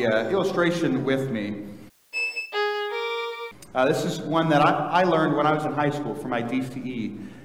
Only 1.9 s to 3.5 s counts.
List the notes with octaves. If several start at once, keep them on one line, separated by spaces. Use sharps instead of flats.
E7
G#4
A#4 D6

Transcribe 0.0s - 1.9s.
a, uh, illustration with me.